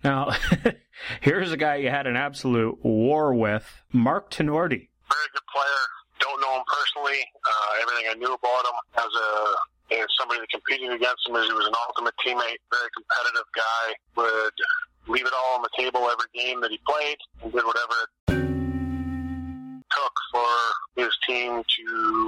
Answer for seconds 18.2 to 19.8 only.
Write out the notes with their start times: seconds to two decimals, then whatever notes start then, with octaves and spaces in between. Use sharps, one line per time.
18.28 E2 D3 C4 C#4 F#4 G6